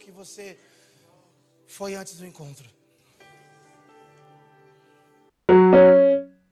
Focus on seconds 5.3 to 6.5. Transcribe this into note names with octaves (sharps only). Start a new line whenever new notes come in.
F#3
C#4